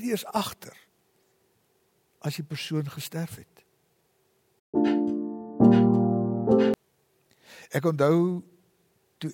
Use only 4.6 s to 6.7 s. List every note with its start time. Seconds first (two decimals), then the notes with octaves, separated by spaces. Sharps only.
4.74 A3 D4 F4
5.60 A#2 G3 A#3 F4
6.47 A3 C4 G4